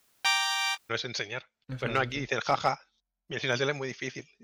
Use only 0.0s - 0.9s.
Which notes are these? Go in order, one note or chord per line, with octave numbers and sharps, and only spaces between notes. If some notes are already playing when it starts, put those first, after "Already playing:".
G5 A#5 D6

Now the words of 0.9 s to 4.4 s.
no es enseñar. o Pues no, aquí dicen, jaja, mi asignación es muy difícil.